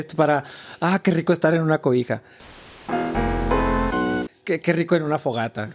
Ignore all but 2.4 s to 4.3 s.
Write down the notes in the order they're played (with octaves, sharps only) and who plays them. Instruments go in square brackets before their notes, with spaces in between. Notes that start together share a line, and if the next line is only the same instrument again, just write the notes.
[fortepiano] G#1 B2 F5 [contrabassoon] E2
[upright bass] F1 [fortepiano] D2 A#3
[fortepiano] G#3 B3 B4 [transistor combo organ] A3 C4
[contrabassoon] B1 [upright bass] G#2 [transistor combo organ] F#5 [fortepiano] C6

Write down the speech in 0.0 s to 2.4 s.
para, ah, qué rico estar en una cobija,